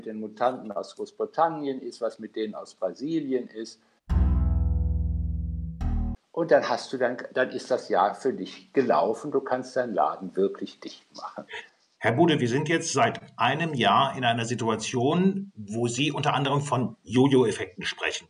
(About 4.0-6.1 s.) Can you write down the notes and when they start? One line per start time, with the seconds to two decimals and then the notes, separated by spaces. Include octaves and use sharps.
4.09 B1 E2
5.81 D#1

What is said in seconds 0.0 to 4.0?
den Mutanten aus Großbritannien ist, was mit denen aus Brasilien ist.